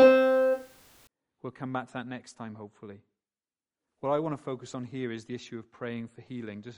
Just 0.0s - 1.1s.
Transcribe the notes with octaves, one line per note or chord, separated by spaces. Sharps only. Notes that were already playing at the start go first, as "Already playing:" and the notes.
Already playing: C4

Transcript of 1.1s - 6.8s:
We'll come back to that next time, hopefully. What I want to focus on here is the issue of praying for healing, just